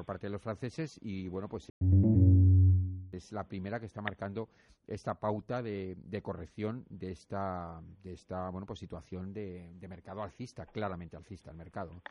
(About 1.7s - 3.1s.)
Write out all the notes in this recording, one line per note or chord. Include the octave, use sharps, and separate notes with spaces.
F#2
G2
A2
F#2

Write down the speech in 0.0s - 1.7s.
parte de los franceses y bueno pues